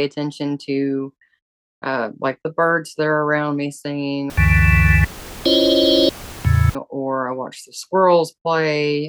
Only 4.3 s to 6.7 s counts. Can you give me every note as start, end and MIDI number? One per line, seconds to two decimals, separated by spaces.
4.37 5.04 37
4.37 5.04 42
4.37 5.04 50
4.37 5.04 52
5.46 6.09 61
5.46 6.09 64
5.46 6.09 65
5.46 6.09 72
5.46 6.09 73
5.46 6.09 75
6.45 6.69 40
6.45 6.69 45
6.45 6.69 49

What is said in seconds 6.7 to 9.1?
or I watch the squirrels play.